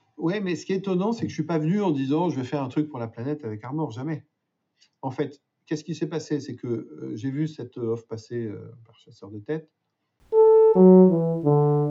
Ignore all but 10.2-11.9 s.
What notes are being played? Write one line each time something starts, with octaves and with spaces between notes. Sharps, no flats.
A4
F#3
E3
D3